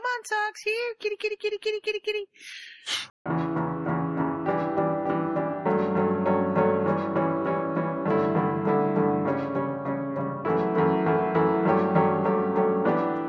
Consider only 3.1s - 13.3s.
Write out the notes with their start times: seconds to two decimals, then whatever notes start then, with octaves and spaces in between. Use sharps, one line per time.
3.26 E2 C#3 E3
3.56 E2 C#3 E3
3.86 E2 C#3 E3
4.17 E2 C#3 E3
4.46 E3 G3 D4 G4
4.77 E3 G3 D4 G4
5.05 E3 G3 D4 G4
5.36 E3 G3 D4 G4
5.65 G2 F#3 A3 C#4
5.95 G2 F#3 A3 C#4
6.26 G2 F#3 A3 C#4
6.56 G2 F#3 A3 C#4
6.86 E3 G3 C#4
7.16 E3 G3 C#4
7.46 E3 G3 C#4
7.76 E3 G3 C#4
8.06 G2 D3 A3 E4
8.35 G2 D3 A3 E4
8.65 G2 D3 A3 E4
8.96 G2 D3 A3 E4
9.25 C#3 G3 C#4
9.55 C#3 G3 C#4
9.85 C#3 G3 C#4
10.16 C#3 G3 C#4
10.45 F#2 E3 A3 E4
10.75 F#2 E3 A3 E4
11.06 F#2 E3 A3 E4
11.35 F#2 E3 A3 E4
11.65 G2 F#3 A3 C#4 G4
11.95 G2 F#3 A3 C#4 G4
12.25 G2 F#3 A3 C#4 G4
12.55 G2 F#3 A3 C#4 G4
12.85 E3 B3 D4 G4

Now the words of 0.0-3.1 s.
on, Socks. Here. Kitty, kitty, kitty, kitty, kitty, kitty.